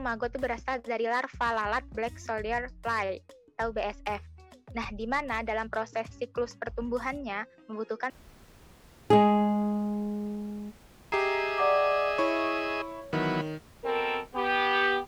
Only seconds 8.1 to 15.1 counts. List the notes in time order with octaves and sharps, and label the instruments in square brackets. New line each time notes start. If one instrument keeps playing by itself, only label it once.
[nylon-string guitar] G#3 G#4
[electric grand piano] G4 A#5 [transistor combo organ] G#4 D#5 E5 [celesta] C7
[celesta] D5 F#5 D6
[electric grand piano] E4 C#6 [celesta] C#5
[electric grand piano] D#3 [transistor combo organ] E3 F#3 B3
[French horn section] B2 C4 A4 A#4
B3 G4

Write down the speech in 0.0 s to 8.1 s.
maggot itu berasal dari larva lalat black soldier fly atau BSF. Nah, di mana dalam proses siklus pertumbuhannya membutuhkan